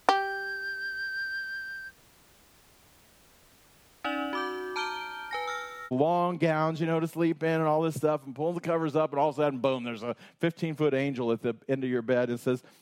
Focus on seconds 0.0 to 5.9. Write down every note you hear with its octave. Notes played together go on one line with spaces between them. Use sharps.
G4 G6
C#4 D#4 D5 F#7
F#4 D6 G6
A5 A#5 F6 G6 D7 G7
B4 G#5 A#6
E6 F6 A#6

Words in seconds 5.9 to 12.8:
long gowns, you know, to sleep in and all this stuff and pulling the covers up, and all of a sudden, boom, there's a 15 foot angel at the end of your bed and says,